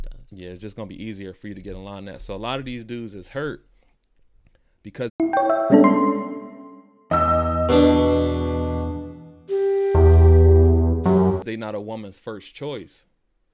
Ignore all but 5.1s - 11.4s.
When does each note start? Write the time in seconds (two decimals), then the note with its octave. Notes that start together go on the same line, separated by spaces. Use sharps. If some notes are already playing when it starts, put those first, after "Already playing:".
5.20 E4
5.33 C#5 G5
5.50 E5
5.70 G3 G#3 B3 C#4 D4 A4
5.84 C6
7.11 E2 D#5 E6
7.69 B2 B3 D4
9.49 G4
9.95 E2
11.05 F#2 G4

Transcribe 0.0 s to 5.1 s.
does. yeah, it's just gonna be easier for you to get in line that. So a lot of these dudes is hurt because